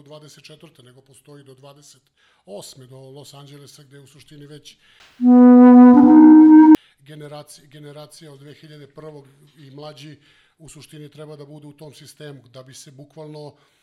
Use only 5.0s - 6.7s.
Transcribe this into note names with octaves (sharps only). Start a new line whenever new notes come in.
B3
D4
D#4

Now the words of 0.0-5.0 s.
24. nego postoji do 28. do Los Angelesa gde u suštini već